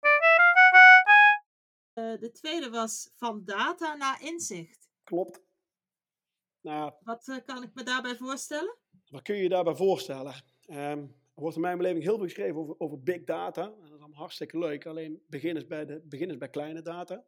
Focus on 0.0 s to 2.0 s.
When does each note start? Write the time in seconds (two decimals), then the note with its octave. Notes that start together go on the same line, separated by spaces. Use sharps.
0.04 D5
0.22 E5
0.38 F5
0.56 F#5
0.73 F#5
1.08 G#5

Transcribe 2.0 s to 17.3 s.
de tweede was van data naar inzicht. Klopt. Nou, Wat eh, kan ik me daarbij voorstellen? wat kun je je daarbij voorstellen? Ehm, er wordt in mijn beleving heel veel geschreven over, over big data. Hartstikke leuk. Alleen begin eens bij, de, begin eens bij kleine data.